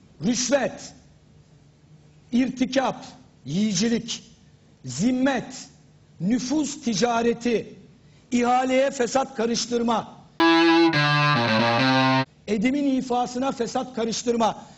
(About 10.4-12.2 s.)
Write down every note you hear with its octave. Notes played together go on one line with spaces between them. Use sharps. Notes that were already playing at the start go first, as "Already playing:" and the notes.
Already playing: E3
D3
A#2
A2
A#2
C3